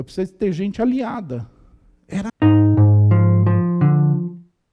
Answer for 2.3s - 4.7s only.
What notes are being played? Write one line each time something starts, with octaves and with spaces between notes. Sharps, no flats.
G#2 D#4
G#2
F3
F3
D3